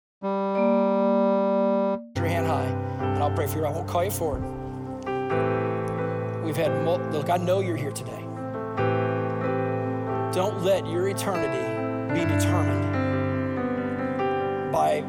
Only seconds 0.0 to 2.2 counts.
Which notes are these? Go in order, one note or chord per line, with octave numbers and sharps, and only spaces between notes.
G3
A#3 D5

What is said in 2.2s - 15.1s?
your hand high? And I'll pray for you. I won't call you forward. We've had, look, I know you're here today. Don't let your eternity be determined by